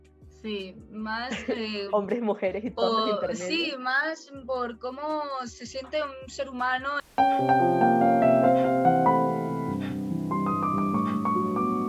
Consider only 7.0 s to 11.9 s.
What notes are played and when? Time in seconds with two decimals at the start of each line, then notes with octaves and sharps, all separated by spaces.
7.18 C#4 G5
7.39 C3
7.49 G5
7.60 F3
7.81 A#3 G5
8.01 C#4 F5
8.22 C3 E5
8.43 C4 F5
8.64 C3 F5
8.85 E3 F#5
9.06 A3 B5
9.27 C4
9.48 C3
9.68 G2
9.90 G2
10.11 E3
10.31 G3 C6
10.46 D#6
10.53 G2
10.63 D6
10.73 G2 D6
10.93 A2 C#6
11.14 A2
11.25 C#6
11.35 F#3
11.56 B3 D6